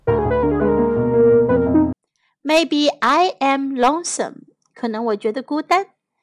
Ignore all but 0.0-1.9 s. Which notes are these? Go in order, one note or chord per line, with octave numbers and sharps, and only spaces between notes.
D2 A#4
G#4
D2
B4
D3 A#4
G#4
G#3 B4
A#4
A#3
B2
A#3
B2
F2 B4
A#4
F2
D#4